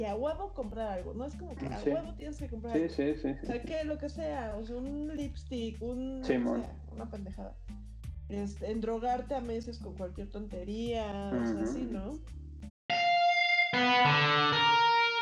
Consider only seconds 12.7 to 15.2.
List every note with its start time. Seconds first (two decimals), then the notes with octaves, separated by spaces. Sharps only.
12.90 F5
13.74 B3
14.05 D3
14.53 A#4